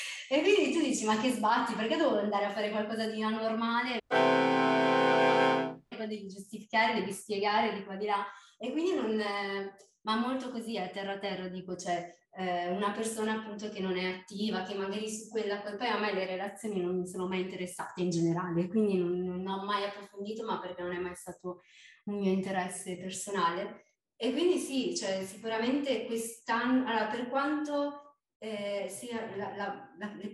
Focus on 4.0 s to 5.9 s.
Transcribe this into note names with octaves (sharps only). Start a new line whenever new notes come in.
C3 E3 A3 B3 C4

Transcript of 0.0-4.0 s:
E quindi tu dici, ma che sbatti, perché devo andare a fare qualcosa di anormale